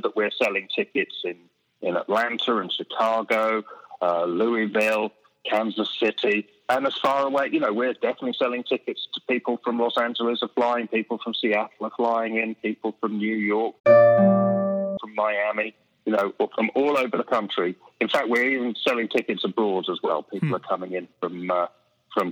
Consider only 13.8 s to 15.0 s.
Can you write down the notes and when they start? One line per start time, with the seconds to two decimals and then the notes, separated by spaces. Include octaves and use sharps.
13.86 A#2 D5
14.17 G3